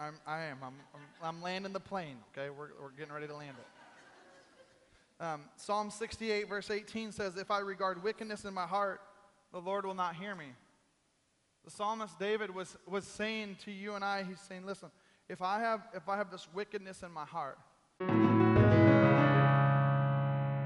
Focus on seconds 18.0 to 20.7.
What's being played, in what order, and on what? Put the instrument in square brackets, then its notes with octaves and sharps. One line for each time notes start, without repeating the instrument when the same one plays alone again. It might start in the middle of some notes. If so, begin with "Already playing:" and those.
Already playing: [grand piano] F#3
A2
A2
F#4
[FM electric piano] G#2 B2 [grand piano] G#3
[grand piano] E3
C#4
C#3
D4
C#3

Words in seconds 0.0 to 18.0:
I'm, I am. I'm, I'm, I'm landing the plane, okay? We're, we're getting ready to land it. Um, Psalm 68, verse 18 says, If I regard wickedness in my heart, the Lord will not hear me. The psalmist David was, was saying to you and I, he's saying, Listen, if I have, if I have this wickedness in my heart,